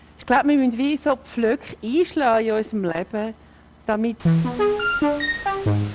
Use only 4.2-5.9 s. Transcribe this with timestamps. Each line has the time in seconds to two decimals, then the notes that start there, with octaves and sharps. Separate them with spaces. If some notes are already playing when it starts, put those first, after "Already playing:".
4.25 E3
4.45 B3
4.59 G#4
4.79 F6
5.02 D4
5.20 A#6
5.46 G4
5.66 G#2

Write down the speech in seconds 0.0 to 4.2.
ich glaube, wir müssen wie so Pflöcke einschlagen in unserem Leben, damit